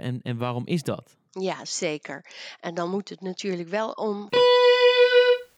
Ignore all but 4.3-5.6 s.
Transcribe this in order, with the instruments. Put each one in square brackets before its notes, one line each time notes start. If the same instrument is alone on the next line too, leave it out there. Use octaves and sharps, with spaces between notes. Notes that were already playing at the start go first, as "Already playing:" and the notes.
[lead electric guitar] B4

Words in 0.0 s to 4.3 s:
en, en waarom is dat? Ja, zeker. En dan moet het natuurlijk wel om